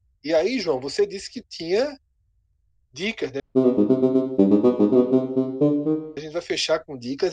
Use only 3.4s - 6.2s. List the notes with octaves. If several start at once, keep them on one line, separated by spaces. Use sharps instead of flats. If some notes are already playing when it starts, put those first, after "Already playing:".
C3
B2
G#2
C3
C3
C3
G2
G#2
B2
G#2
C3
B2
C3
C3
D3
D#3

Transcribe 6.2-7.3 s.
A gente vai fechar com dicas.